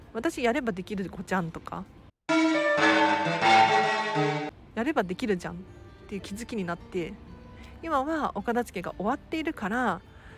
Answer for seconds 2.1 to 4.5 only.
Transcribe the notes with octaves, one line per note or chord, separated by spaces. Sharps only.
D#4
D5
G2
E3
G#2
G#3
G#3
D3